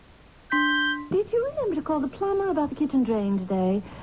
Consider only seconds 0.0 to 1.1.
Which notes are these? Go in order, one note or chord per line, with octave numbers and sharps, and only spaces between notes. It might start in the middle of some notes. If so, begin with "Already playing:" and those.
D4 C6 G6 B6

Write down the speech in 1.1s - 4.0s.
Did you remember to call the plumber about the kitchen drain today?